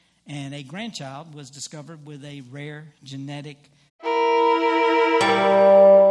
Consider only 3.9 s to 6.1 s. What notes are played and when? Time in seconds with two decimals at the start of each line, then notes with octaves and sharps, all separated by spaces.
4.03 E4 A#4
5.21 G3